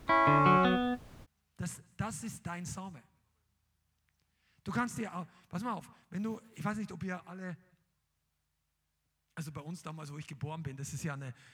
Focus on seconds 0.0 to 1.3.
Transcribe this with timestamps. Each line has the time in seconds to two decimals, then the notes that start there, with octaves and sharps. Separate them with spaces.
0.08 C#4 E4
0.27 D3
0.46 F#3
0.65 B3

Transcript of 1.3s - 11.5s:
Das, das ist dein Same. Du kannst dir auch, pass mal auf, wenn du, ich weiß nicht, ob ihr alle, also bei uns damals, wo ich geboren bin, das ist ja eine,